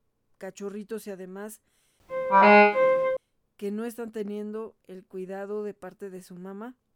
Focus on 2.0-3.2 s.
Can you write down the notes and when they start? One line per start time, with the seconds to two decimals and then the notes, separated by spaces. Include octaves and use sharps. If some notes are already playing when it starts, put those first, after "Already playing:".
2.10 C5
2.32 G3
2.42 G#3
2.74 C5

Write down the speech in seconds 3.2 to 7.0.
que no están teniendo el cuidado de parte de su mamá.